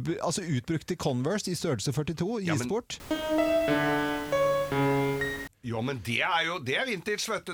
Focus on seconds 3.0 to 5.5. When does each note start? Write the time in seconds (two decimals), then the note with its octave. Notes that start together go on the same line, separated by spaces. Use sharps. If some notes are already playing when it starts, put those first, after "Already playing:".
3.11 D#4
3.38 E5
3.68 D3
4.32 C#5
4.72 C#3
5.21 A#6